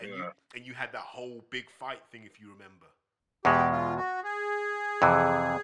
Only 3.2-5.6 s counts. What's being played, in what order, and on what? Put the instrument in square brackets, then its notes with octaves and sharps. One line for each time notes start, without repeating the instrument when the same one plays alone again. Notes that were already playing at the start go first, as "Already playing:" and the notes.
[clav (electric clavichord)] E2 B2 G#3 [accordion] G4
[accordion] F4
F#4
G#4
[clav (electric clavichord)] F2 C3 E3